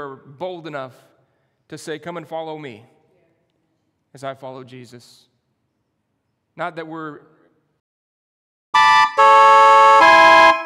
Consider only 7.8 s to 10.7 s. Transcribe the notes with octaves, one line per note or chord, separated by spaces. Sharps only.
A5 B5 D6
A4 C#5
E4 G#5 C6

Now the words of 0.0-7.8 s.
are bold enough to say, Come and follow me as I follow Jesus. Not that we're